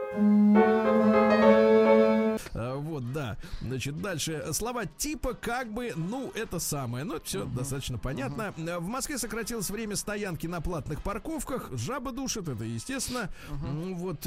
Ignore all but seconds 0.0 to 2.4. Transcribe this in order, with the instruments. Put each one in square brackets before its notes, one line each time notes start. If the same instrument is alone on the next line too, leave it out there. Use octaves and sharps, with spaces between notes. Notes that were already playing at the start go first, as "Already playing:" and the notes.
Already playing: [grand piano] G#4 C5
[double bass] G#3
[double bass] A3 [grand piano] F#4 A4
[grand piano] G#4 C5
[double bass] A3
[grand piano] G#4 C5
D#5
[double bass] A3 [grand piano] A4 C#5
[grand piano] A4 C#5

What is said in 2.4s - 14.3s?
А, Вот, да. Значит, дальше. Слова типа как бы, ну, это самое. Ну, это все достаточно понятно. А, В Москве сократилось время стоянки на платных парковках. Жаба душит, это естественно. М, Вот.